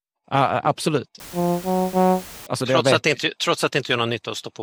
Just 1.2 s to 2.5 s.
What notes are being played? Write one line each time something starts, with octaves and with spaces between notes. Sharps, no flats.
F3
F#3
F#3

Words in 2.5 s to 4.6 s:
Alltså, trots, att det inte, trots att det inte gör någon nytta att stå på